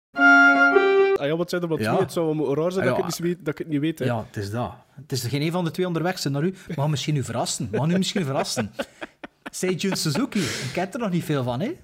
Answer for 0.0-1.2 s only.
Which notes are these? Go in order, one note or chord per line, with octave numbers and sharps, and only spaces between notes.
C#4 F5
G4